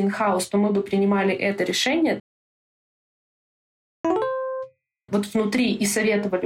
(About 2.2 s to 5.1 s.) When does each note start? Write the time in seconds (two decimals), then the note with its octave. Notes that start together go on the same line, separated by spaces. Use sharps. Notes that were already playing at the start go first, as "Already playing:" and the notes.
4.05 E4
4.10 F#4
4.16 A4
4.22 C5